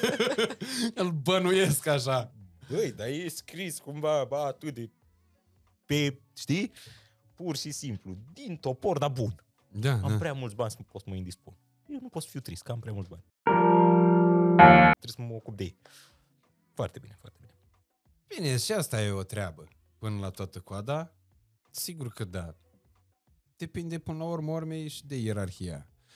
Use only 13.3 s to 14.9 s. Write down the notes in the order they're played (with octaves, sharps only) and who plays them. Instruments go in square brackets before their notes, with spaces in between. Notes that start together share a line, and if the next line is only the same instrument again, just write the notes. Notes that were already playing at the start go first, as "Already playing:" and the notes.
[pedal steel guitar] F3 G3 A#4
[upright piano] D#2